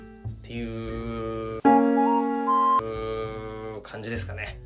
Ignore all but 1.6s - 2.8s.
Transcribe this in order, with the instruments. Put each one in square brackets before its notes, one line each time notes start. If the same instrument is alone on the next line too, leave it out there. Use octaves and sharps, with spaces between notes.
[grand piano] A#3 C#4 [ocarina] G#5
[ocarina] G#5
A#5
C6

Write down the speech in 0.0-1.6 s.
ってい